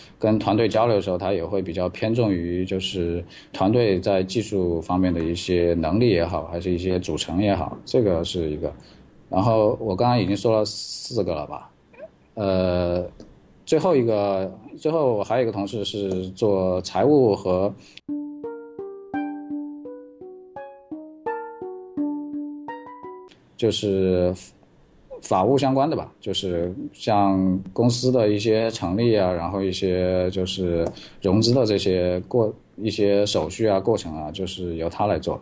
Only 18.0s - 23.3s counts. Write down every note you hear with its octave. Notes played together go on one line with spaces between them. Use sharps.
D4
A#4
G4
D4 G5
D4
B4
F#4
C#5 G#5
D#4
A#4 A5
F#4
D4
D4
B4 A#5
B5
F#4 B5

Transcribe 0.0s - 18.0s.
跟团队交流的时候，他也会比较偏重于就是团队在技术方面的一些能力也好，还是一些组成也好，这个是一个。然后我刚刚已经说了四个了吧，呃，最后一个，最后我还有一个同事是做财务和